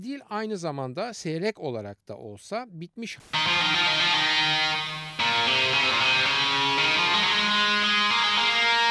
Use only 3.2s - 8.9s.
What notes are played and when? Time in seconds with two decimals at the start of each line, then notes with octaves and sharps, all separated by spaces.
3.35 D#3
3.47 F3
3.61 D#3
3.74 F3
3.87 D#3
4.00 F3
4.13 D#3
5.20 A#2
5.46 C3
5.73 C#3
5.82 C3
5.91 A#2
6.00 C3
6.25 C#3
6.78 D#3
6.96 F3
7.14 G#3
7.23 F#3
7.32 G#3
7.84 G#3
8.10 A#3
8.23 G#3
8.37 A#3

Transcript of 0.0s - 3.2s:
değil aynı zamanda seyrek olarak da olsa bitmiş